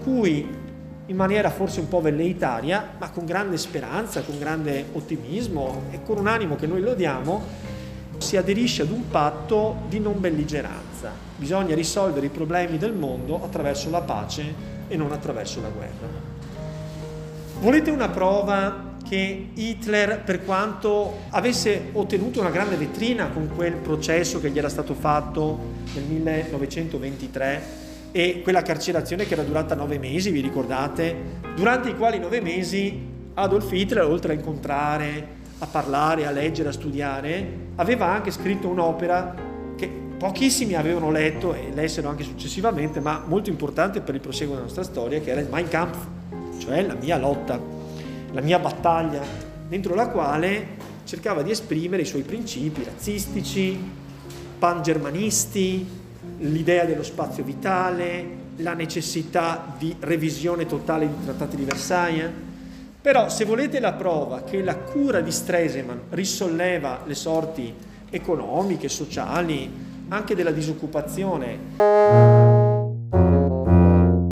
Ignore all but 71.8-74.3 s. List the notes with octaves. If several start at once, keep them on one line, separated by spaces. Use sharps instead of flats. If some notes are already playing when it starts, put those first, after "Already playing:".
Already playing: G#3
A#2
F2 F#3
C#3
C3
F2 A2
G2
F#2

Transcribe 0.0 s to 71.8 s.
cui in maniera forse un po' velleitaria, ma con grande speranza, con grande ottimismo e con un animo che noi lodiamo, si aderisce ad un patto di non belligeranza. Bisogna risolvere i problemi del mondo attraverso la pace e non attraverso la guerra. Volete una prova che Hitler, per quanto avesse ottenuto una grande vetrina con quel processo che gli era stato fatto nel 1923 e quella carcerazione che era durata nove mesi, vi ricordate? Durante i quali nove mesi Adolf Hitler, oltre a incontrare a parlare, a leggere, a studiare, aveva anche scritto un'opera che pochissimi avevano letto e lessero anche successivamente, ma molto importante per il proseguo della nostra storia, che era il Mein Kampf, cioè la mia lotta, la mia battaglia, dentro la quale cercava di esprimere i suoi principi razzistici, pangermanisti, l'idea dello spazio vitale, la necessità di revisione totale dei trattati di Versailles, però se volete la prova che la cura di Stresemann risolleva le sorti economiche, sociali, anche della disoccupazione